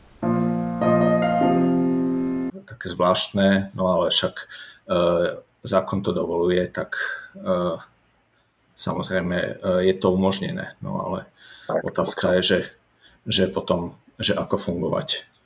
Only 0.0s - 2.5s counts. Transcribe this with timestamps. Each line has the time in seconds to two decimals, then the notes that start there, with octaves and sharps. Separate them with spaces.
0.22 A#2 F3
0.81 A#2 F3 D#5
1.01 D#5
1.22 F5
1.41 C3 F3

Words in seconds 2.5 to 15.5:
také zvláštne, no ale však uh, zákon to dovoluje, tak uh, samozrejme uh, je to umožnené. No ale Otázka je, že, že potom, že ako fungovať.